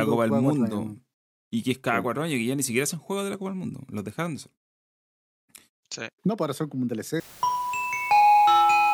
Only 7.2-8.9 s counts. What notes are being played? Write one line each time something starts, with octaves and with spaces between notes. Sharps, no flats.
B5
E7
C#7
G#5
E6
D#7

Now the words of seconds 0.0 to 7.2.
la Copa del Mundo. Y que es cada Sí. cuatro años, que ya ni siquiera hacen juegos de la Copa del Mundo. Los dejaron de hacer. No, para ser como un DLC.